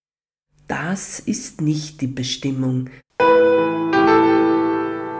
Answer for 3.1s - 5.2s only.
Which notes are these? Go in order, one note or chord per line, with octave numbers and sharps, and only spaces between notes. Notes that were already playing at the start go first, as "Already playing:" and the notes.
A2 B4
E3
A2 G4
A4